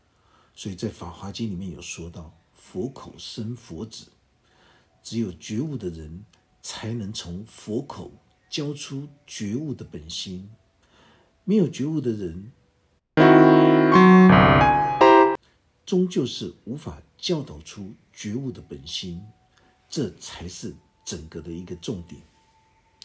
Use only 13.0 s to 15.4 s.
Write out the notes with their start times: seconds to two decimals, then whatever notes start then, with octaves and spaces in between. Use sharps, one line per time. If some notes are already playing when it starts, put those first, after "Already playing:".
13.17 D#3 C4 E4 F#4
13.92 F#3 C6 C#6
14.29 G1 C2
14.61 G#5
15.01 E4 G4 C5 A#5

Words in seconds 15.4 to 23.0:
终究是无法教导出觉悟的本心。这才是整个的一个重点。”